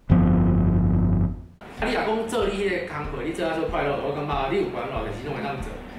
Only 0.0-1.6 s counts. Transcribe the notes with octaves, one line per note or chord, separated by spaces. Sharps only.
G1 F2 F3 B3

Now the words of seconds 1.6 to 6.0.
啊，你阿公做你些工课，你做阿做快乐，我感觉你有管老的其中会当做。